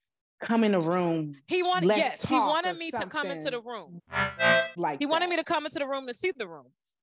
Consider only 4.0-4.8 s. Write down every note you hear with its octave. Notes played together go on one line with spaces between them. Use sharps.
E2 C3 G3
A#2 F3 A#3 C5 E5